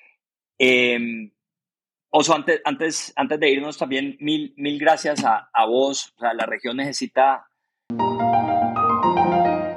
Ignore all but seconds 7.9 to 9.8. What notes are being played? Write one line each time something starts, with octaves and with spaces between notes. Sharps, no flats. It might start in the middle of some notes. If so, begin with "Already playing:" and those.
Already playing: A#2
G3 A#5
A#2 F5
G5
D#4
F5
A#2 G5
D#6
A#3
C6
F3 A#5
G5
F3
F5
D#4 D#5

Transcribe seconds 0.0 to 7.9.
Eh, Oso, antes, antes, antes de irnos también, mil, mil gracias a, a vos. O sea, la región necesita